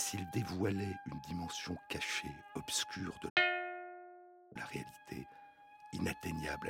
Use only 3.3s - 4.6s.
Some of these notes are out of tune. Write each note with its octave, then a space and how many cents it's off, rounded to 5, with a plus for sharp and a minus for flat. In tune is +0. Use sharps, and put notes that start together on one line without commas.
F4 +40 D#5 +5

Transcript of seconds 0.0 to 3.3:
s'ils dévoilaient une dimension cachée, obscure de